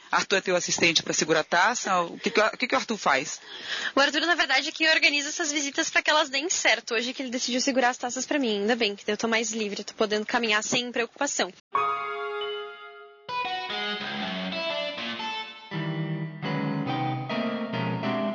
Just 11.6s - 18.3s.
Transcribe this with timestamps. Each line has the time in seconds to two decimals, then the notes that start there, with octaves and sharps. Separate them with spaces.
11.75 G#4 F5 C#6 D#6
12.41 F#7
13.29 B4
13.45 F#4
13.70 G#3
14.00 C#2
14.22 F#2
14.52 E4
14.70 D4
14.98 A#2
15.19 A4
15.71 D#3 E3 G3
16.42 D3 D#3 F#3 G#3 C#4 B4
16.86 C3 B3 D#4 G5
17.30 A3 A#3 C4 A#4 D#5 E5
17.73 B2 F3 G#3 A3 C#4 A#4
18.03 G#3 C4 D4 F#4 G4 E5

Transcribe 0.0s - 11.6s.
Arthur é teu assistente para segurar a taça. O que, que, o, que, que o Arthur faz? O Arthur, na verdade, é que organiza essas visitas para que elas deem certo. Hoje que ele decidiu segurar as taças para mim. Ainda bem que eu tô mais livre, tô podendo caminhar sem preocupação.